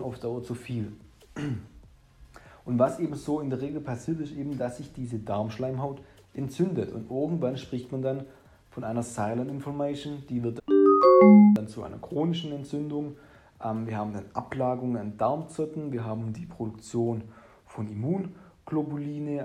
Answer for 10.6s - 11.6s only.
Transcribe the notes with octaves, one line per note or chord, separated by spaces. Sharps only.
D4 G4
D#6
F#4 C5 C#6
G#3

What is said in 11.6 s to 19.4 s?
dann zu einer chronischen Entzündung. Ähm, wir haben dann Ablagerungen an Darmzotten, wir haben die Produktion von Immunglobuline,